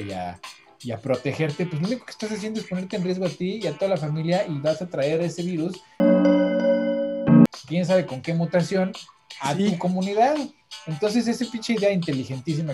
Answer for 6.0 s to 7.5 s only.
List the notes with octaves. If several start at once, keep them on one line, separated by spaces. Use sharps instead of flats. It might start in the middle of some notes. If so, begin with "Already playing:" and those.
Already playing: F#3 A#3 D4 C#5
C#5
C#5
D3 F3 A#3 D4